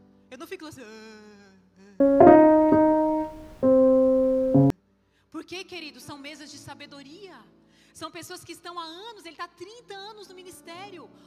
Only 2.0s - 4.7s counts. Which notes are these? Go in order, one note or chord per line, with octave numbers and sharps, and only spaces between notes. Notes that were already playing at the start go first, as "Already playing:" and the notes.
Already playing: C#4
F4
D#4
D#4
C4
C#3